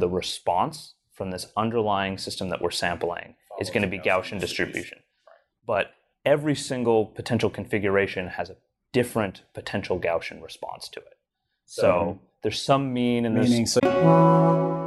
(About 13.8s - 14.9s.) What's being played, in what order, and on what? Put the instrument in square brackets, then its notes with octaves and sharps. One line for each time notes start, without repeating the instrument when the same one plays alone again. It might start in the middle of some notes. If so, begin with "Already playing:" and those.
[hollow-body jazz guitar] C#4 F#4
[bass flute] E3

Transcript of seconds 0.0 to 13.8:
the response from this underlying system that we're sampling is going to be Gaussian Gaussian distribution. distribution. But every single potential configuration has a different potential Gaussian response to it. So, So- there's some mean and there's Meaning, so